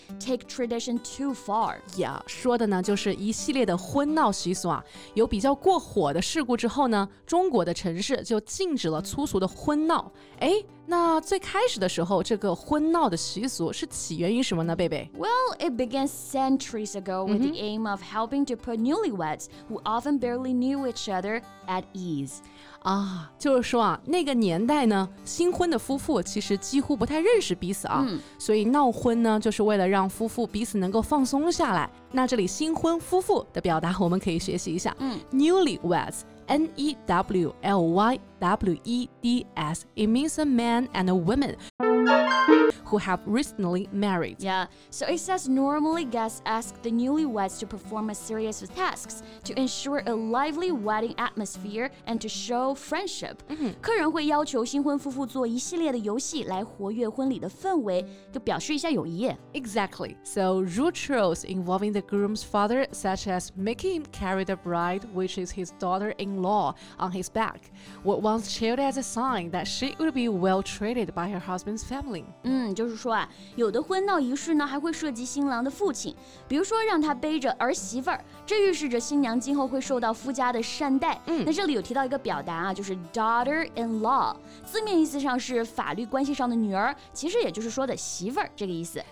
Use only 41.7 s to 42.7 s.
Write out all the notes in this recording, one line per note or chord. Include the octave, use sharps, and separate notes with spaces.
B3 A4
C#5 D#5 A5 A#5 F6 G#6
C6 G6
D#4 A4 A#4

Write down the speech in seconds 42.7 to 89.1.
who have recently married. Yeah, so it says normally guests ask the newlyweds to perform a series of tasks to ensure a lively wedding atmosphere and to show friendship. 客人会要求新婚夫妇做一系列的游戏来活跃婚礼的氛围，就表示一下友谊。Exactly. So, rude chores involving the groom's father, such as making him carry the bride, which is his daughter in law, on his back, were once cheered as a sign That she would be well treated by her husband's family. 嗯，就是说啊，有的婚闹仪式呢还会涉及新郎的父亲，比如说让他背着儿媳妇儿，这预示着新娘今后会受到夫家的善待。嗯，那这里有提到一个表达啊，就是 daughter-in-law，字面意思上是法律关系上的女儿，其实也就是说的媳妇儿这个意思。